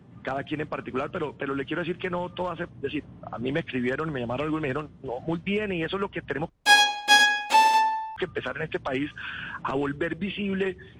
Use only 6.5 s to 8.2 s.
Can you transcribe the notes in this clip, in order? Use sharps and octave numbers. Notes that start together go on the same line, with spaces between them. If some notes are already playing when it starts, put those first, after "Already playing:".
G#5
G#5
A5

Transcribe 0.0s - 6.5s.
cada quien en particular, pero, pero le quiero decir que no todas, es decir, a mí me escribieron, me llamaron algo y me dijeron, no, muy bien, y eso es lo que tenemos